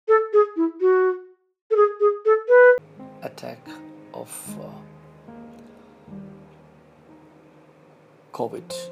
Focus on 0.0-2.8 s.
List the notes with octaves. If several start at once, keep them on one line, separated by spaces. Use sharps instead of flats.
A4
G#4
E4
F#4
A4
G#4
G#4
A4
B4